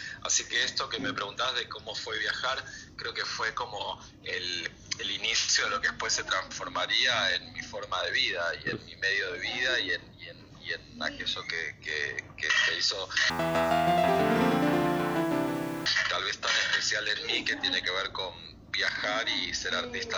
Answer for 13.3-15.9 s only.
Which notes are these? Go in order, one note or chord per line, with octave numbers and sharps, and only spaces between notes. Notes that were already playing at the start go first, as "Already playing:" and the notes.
Already playing: E2
E3 E5
E2 E5
E2 F5
F3 F5
E5
F2 G4
D3 A3
A#3
F3
C4
D3 C4
D4
D2
F4
F3
D3
E3 E4
C3 D4
E3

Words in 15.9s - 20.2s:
tal vez tan especial en mí, que tiene que ver con viajar y ser artista